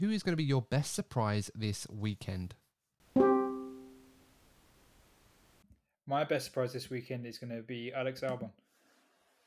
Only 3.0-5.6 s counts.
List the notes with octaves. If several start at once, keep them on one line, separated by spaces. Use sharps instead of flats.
C4 G4